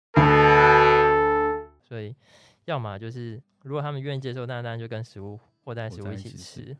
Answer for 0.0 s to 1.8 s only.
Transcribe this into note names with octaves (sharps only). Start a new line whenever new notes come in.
D2 B2 A4